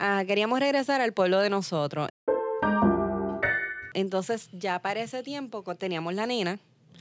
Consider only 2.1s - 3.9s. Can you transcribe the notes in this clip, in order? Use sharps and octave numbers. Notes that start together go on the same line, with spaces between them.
A4 C5
G#3 D#5 A#5 D6 G6
C2 F#2 F3
F#6 A6 A#6 C7 C#7